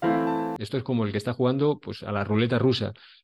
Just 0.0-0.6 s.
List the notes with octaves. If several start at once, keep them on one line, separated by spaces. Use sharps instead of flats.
E3 A3 C4 E4 F5
A5